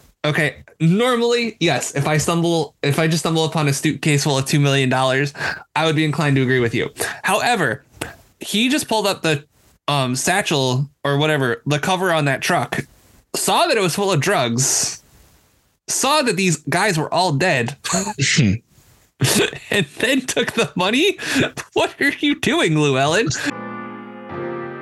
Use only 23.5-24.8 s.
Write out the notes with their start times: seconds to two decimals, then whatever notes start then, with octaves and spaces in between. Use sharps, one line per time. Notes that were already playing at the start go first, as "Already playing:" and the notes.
Already playing: A#2 F3 G#3 B3 D4
23.83 G#4
24.29 F2 C#3 F3 A#3 G4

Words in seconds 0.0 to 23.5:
Okay, normally, yes, if I stumble, if I just stumble upon a suitcase full of two million dollars, I would be inclined to agree with you. However, he just pulled up the um satchel or whatever, the cover on that truck, saw that it was full of drugs, saw that these guys were all dead, and then took the money. What are you doing, Llewellyn?